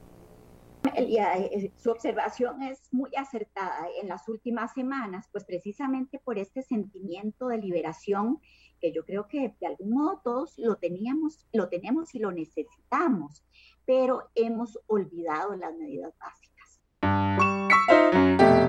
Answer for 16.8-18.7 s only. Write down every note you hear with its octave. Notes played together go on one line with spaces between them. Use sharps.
G2
G3 C#6 E7
C#6 E6 B6 C#7
D#4 F4 C5 E5 F5
F#2 F#3
F1 B2 A3 G4